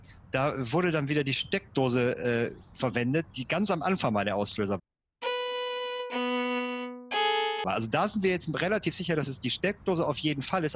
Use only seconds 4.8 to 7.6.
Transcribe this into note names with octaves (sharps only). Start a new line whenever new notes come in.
B4
B3
G#4 A4